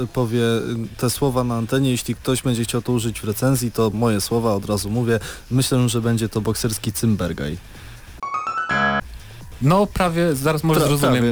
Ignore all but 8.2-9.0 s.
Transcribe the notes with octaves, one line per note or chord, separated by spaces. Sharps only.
C#6
D#6
E6
F#6
C#2 E6 G#6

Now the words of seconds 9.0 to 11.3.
No prawie, zaraz może Pra- zrozumiem, prawie.